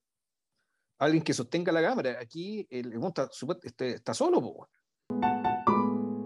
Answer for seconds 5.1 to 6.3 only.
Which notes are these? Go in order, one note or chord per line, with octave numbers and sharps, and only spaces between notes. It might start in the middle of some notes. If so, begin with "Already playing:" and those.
Already playing: A2 G#3 B3
F#5 A5
F#5 A5
A2 G#3 B3 B5 D6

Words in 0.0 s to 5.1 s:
alguien que sostenga la cámara. Aquí el, está, este, está, solo,